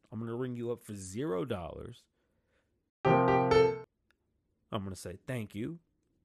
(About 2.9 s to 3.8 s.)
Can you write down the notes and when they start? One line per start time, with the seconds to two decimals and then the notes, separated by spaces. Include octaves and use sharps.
3.05 C3 F3 A#3 G4
3.28 G4
3.51 A4